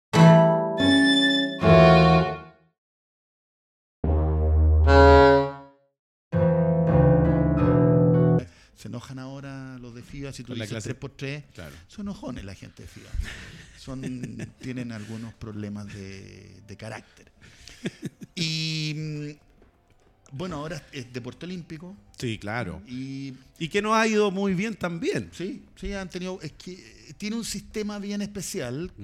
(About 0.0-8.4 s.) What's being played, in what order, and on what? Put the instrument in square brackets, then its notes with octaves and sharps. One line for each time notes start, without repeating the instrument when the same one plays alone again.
[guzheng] E3 G3 A3
[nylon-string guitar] C#4 [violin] A6
[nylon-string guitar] D#2 E3 A3 [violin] F4 F#4
[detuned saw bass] D#2
[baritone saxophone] C#3
[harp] F2 A2 E3 F3
D#1 D2 C#3
G#3 E4
E1 B2 E3 D4 D#6 E6
F#4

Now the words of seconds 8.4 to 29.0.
es, se enojan ahora los de FIBA si tú dices 3x3 son enojones la gente de FIBA son tienen algunos problemas de, de carácter. Y bueno, ahora es deporte olímpico. Sí, claro. Y, que nos ha ido muy bien también. Sí, sí, han tenido. Es que tiene un sistema bien especial mm.